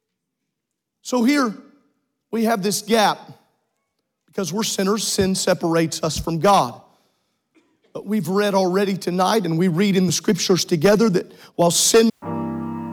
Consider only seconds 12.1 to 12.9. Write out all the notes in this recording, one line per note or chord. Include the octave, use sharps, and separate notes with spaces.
G2 E3 A#3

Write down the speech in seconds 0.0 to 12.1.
So here we have this gap because we're sinners, sin separates us from God. But we've read already tonight, and we read in the scriptures together that while sin